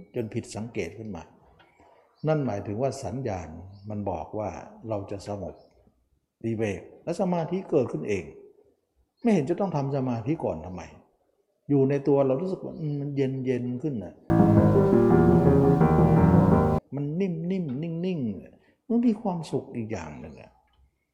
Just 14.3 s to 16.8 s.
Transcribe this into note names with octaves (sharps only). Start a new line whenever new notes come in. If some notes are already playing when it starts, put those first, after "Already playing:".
Already playing: A1
G#2
G#1
G3
A#2
E2
F1
C#3
E2
D#2
E1
F#2
G#1
D#2